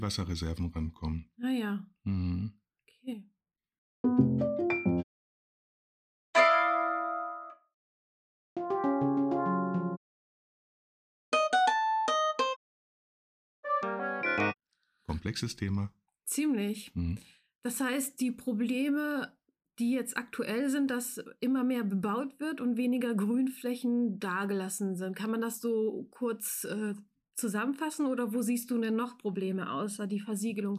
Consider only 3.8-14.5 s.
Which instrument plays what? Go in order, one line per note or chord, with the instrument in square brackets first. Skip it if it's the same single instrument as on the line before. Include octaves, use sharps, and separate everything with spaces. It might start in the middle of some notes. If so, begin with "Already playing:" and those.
[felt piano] B3
F1
D5
F4
D7
F2
[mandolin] E4 D5 D#5 F5
[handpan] F4
G4
C#4
C#3
C#4
F4
F#3
F3
[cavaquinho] D#5
F#5
A5
D#5
C5
[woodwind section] C#5 D5
[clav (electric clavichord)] G3 [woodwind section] A#3
[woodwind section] B3 C#4
[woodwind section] C#2 G#2 F4 [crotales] F#6 B6 D7
[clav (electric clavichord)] G#2 D#4 [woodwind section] C3 A#3 F#4 [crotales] D6 D7 D#7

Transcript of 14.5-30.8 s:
Komplexes Thema. Ziemlich. Mhm. Das heißt, die Probleme, die jetzt aktuell sind, dass immer mehr bebaut wird und weniger Grünflächen dagelassen sind. Kann man das so kurz äh, zusammenfassen oder wo siehst du denn noch Probleme außer die Versiegelung